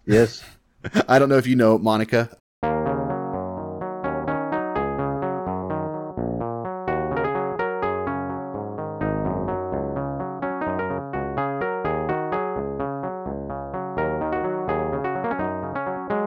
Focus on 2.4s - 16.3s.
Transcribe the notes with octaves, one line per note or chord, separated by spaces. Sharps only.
D#2 A#3
C#3
F#3
F#2
D#3
F#3
D#2 C#4
D#3 C#4
F#3 D#4
C#2 G#4
C#3
F#3
F#2
D#3
F#3
A#1
A#2
F#3
D#2 F#4
C#3
A#4
G#4
F#3
F#3 A#4
F#2 G#4
C#3 C#4
F#3
G#2
D#3
G#1 D#4
F#2
F#3
C#2
C#3
F#3
F#3 C#4
D#4
F#2
A#4
C#3
C#2 F#4
C#3 G#4
F#3 A#4
D#2 G#4
D#3 F#4
F#3 G#4
C#2
C#3
F#3
C#2
C#3
F#3
D#2 A#4
D#3
F#4
F#3
D#2 G#4
C#3
F#4
F#3
A#3
C#4
F#2 D#4
C#3
C#4
F#3
F#3 G#3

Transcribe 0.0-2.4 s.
Yes. I don't know if you know it, Monica.